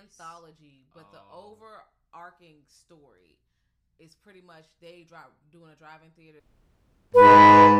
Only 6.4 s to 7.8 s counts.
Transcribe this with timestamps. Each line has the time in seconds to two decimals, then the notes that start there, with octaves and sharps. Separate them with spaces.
7.15 G#2 B4